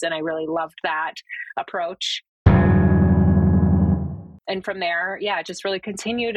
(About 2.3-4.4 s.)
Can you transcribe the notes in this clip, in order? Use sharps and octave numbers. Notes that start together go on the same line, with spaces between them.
E2 G2 C#3 F#3